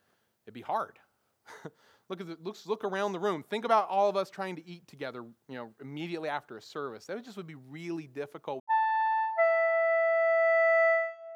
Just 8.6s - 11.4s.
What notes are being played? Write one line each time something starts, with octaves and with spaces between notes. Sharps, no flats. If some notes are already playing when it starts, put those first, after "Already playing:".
A5
E5